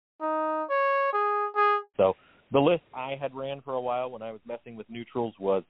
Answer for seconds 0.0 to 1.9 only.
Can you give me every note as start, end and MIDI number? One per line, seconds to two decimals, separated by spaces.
0.21 0.63 63
0.69 1.08 73
1.13 1.48 68
1.55 1.78 68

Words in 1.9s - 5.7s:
So the list I had ran for a while when I was messing with neutrals was